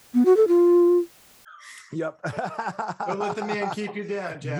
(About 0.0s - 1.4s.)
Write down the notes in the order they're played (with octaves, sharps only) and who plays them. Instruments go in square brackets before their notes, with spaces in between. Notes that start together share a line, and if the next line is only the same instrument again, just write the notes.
[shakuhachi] B3
F#4
A4
F4